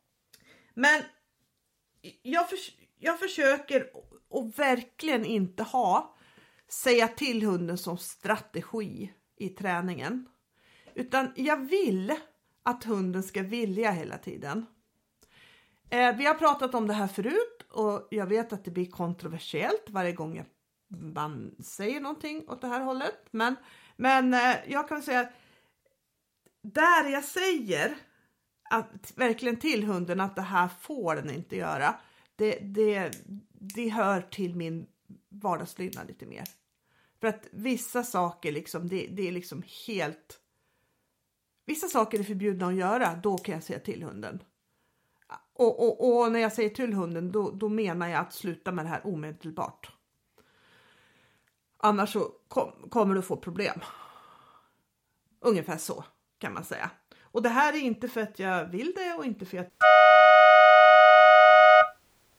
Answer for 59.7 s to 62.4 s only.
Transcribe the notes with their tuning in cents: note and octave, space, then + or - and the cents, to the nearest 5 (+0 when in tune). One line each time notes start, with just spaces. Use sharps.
D#5 +0 F#5 -25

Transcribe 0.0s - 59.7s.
Men jag, för, jag försöker och verkligen inte ha säga till hunden som strategi i träningen. Utan jag vill att hunden ska vilja hela tiden. Eh, vi har pratat om det här förut och jag vet att det blir kontroversiellt varje gång man säger någonting åt det här hållet. Men, men eh, jag kan säga där jag säger att verkligen till hunden att det här får den inte göra. Det, det, det hör till min vardagslydnad lite mer. För att vissa saker liksom, det, det är liksom helt... Vissa saker är förbjudna att göra, då kan jag säga till hunden. Och, och, och när jag säger till hunden, då, då menar jag att sluta med det här omedelbart. Annars så kom, kommer du få problem. Ungefär så kan man säga. Och det här är inte för att jag vill det och inte för att jag